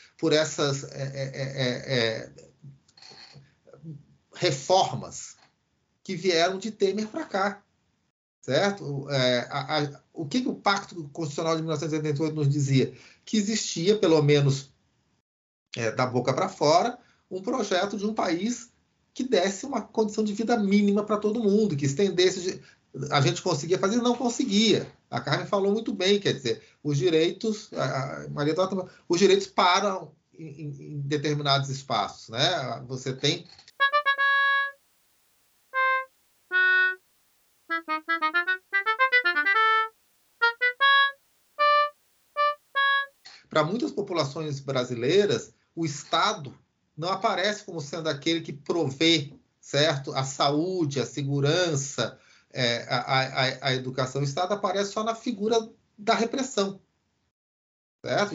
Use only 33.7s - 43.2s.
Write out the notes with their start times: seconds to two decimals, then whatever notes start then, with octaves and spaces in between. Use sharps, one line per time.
33.81 C#5
33.93 D5
34.06 C#5
34.19 C#5
35.74 C5
36.52 F#4
37.70 E4
37.89 D#4
38.09 E4
38.22 D#4
38.34 F4
38.47 F#4
38.73 G4
38.86 A4
38.99 C5
39.12 B4
39.25 F4
39.35 D4
39.45 G4
39.55 A4
40.42 A#4
40.62 B4
40.81 C#5
41.59 D5
42.37 D5
42.76 C#5